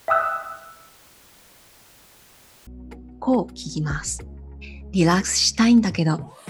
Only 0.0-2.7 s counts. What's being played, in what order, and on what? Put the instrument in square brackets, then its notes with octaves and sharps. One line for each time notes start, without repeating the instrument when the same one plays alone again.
[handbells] E5 G5 D#6 E6 F#6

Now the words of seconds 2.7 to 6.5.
こう聞きます。リラックスしたいんだけど、